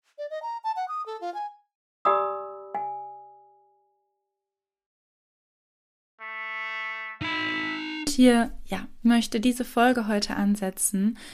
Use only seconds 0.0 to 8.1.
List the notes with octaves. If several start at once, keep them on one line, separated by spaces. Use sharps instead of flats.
D5
D#5
A#5
A5
F#5
D#6
A4
F4
G#5
G4 D5 G#5 B5 D#6 E6
G#5
A3
D#4 E5 B5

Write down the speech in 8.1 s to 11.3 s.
hier, ja, möchte diese Folge heute ansetzen,